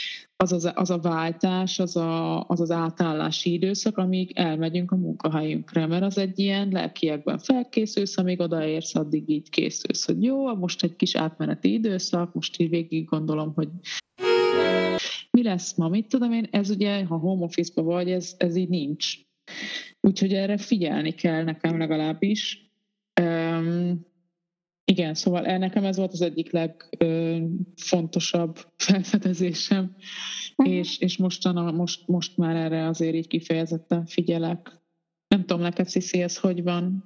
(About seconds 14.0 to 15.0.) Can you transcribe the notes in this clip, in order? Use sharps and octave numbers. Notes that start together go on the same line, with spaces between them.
F#4 G#4 A#4
F#2 E4